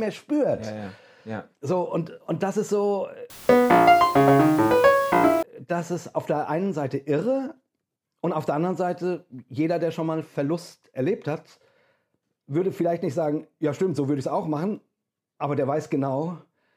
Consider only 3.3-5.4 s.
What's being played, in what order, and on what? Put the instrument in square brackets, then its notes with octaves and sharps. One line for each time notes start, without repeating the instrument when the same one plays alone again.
[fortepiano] B3
A#1
F5
C6
C#3
C#3
D#3
A2
B4
C#5
A#1
E4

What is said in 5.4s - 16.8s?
das ist auf der einen Seite irre und auf der anderen Seite, jeder, der schon mal Verlust erlebt hat, würde vielleicht nicht sagen, ja stimmt, so würde ich es auch machen, aber der weiß genau,